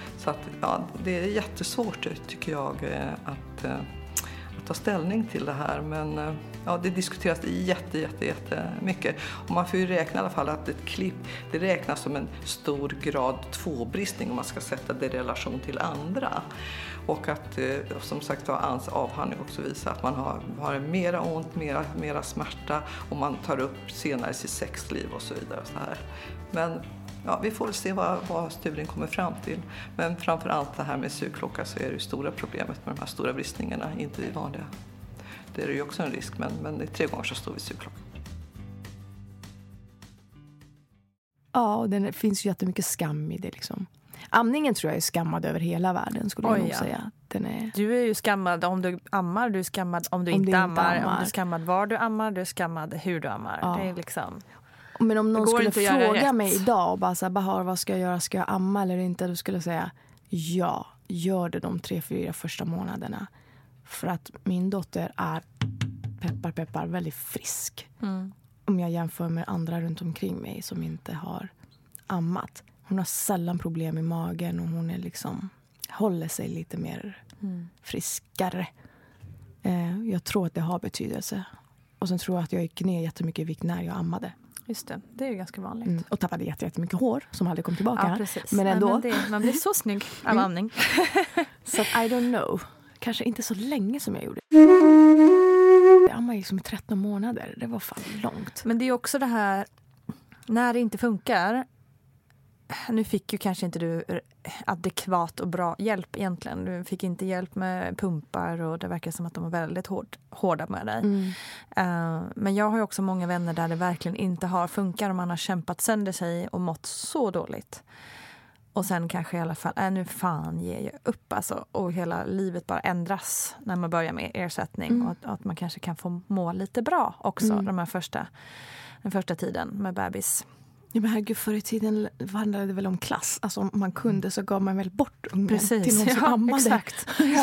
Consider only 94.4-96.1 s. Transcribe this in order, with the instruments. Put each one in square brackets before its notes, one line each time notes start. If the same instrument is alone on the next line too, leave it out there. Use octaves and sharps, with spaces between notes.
[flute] D#4
F#4
D#4
D#4
F#4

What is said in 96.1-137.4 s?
Jag ammade liksom i 13 månader. Det var fan långt. Men det är också det här, när det inte funkar nu fick ju kanske inte du adekvat och bra hjälp egentligen. Du fick inte hjälp med pumpar och det verkar som att de var väldigt hård, hårda med dig. Mm. Uh, men jag har också många vänner där det verkligen inte har funkat och man har kämpat sönder sig och mått så dåligt. Och sen kanske i alla fall, äh, nu fan ger jag upp alltså. Och hela livet bara ändras när man börjar med ersättning. Mm. Och att, att, man kanske kan få må lite bra också mm. de här första, den första tiden med bebis. Ja, men herregud, förr i tiden handlade det väl om klass. Alltså om man kunde så gav man väl bort ungen Precis. till någon som ja, ammade. Exakt.